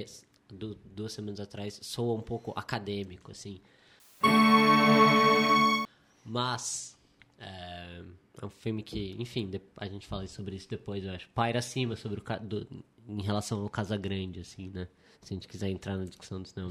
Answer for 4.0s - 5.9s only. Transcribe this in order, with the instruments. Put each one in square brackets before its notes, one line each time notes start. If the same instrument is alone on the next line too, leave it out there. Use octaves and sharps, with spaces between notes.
[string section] D3 A3 [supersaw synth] C#6